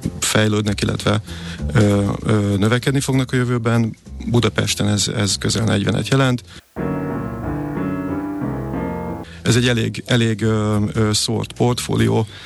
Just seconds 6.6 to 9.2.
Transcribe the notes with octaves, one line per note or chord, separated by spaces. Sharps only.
G1 F#2 D#3 F#3 A#3
C2 A#2 F#3
G1 G2 E3
F#2 D3 F#3
G2 E3 G3
C2 C3 E3 G#3
F2 C3 F3 A#3
A2 E3